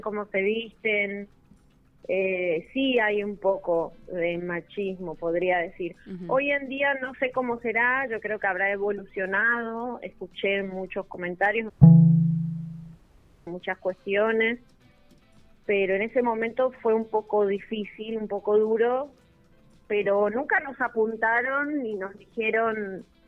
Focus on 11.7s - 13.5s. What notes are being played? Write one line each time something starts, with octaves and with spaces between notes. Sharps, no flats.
C#3 E3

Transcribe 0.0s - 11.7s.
cómo se visten. Eh, sí hay un poco de machismo, podría decir. Hoy en día no sé cómo será, yo creo que habrá evolucionado, escuché muchos comentarios,